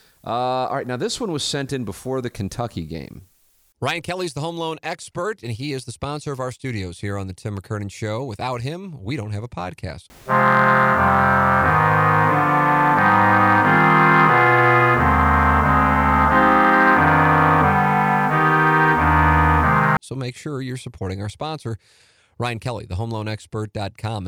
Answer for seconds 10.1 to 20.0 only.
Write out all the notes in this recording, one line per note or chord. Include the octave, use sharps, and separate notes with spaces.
C3 F3 G#3
F2 C3 G3
G#2 D#3 B3
D3 F3 B3 D4
G#2 G3 B3 D#4
D#3 G3 C4 F4 G#4
B2 B3 F4 G#4 B4
D#2 D3 G#3 C4
D2 D3 G#3 C4
F3 G#3 C4 D#4 G4
F2 D#3 B3 D4
D3 G3 B3
D#3 B3 D#4 G4
D#2 D#3 B3 D4
C3 D#3 G#3